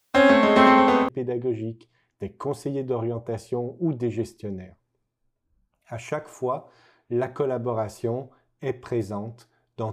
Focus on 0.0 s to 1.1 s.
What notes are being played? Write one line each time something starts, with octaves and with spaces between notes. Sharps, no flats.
C4 C#4
A3
G#3
A3 C4
A3
C4
B3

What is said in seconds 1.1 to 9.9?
pédagogiques, des conseillers d'orientation ou des gestionnaires. À chaque fois, la collaboration est présente dans